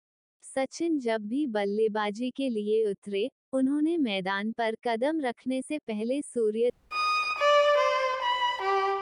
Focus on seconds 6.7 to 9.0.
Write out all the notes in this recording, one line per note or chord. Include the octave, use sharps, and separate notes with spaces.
D#6
D5
C5
B5
G4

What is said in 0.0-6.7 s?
सचिन जब भी बल्लेबाजी के लिए उतरे, उन्होंने मैदान पर कदम रखने से पहले सूर्य